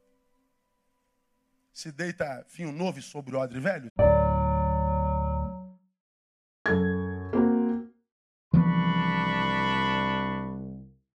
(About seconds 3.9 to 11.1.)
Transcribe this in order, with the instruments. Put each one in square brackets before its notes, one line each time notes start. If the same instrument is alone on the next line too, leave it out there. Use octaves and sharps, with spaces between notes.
[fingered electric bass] D2 A2 [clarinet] F#3 [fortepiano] D5
[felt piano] F#2 A4 G#6
A#3 C4 F#4
[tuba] C2 [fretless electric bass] E3 F3 B3 [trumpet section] D4 B5 C#6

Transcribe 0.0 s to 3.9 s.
Se deita vinho novo sobre o odre velho?